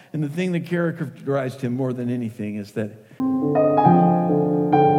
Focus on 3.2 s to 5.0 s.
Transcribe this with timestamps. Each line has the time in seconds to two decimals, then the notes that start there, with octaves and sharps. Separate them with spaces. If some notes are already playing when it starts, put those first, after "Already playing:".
Already playing: C4
3.42 D3
3.55 D#5
3.77 G#5
3.85 F3 G5
4.29 D3
4.72 D3 G5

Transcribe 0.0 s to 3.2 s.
And the thing that characterized him more than anything is that